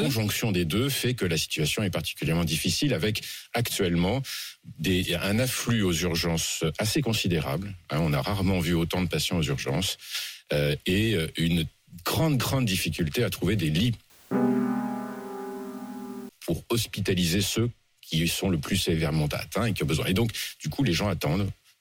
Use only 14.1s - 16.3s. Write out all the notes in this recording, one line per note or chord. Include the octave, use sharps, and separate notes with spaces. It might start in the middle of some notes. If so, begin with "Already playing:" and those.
C3 G3 G#3 B3